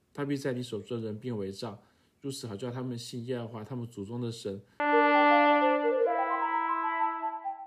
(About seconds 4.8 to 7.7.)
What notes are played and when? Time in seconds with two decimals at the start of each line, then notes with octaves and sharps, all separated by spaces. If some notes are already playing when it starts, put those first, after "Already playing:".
Already playing: D4
4.93 A#4
5.04 A5
5.15 G5
5.30 F5
5.46 D5
5.61 C5
5.84 A#4
5.92 C5
5.99 A#4
6.07 E4 F5
6.18 G5
6.30 C6
6.41 A#5
6.53 A#5
6.68 C6
6.83 A5
6.99 A5
7.21 A5
7.44 G5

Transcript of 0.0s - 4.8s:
他必在你手中人变为杖，如此好叫他们信耶和华他们祖宗的神，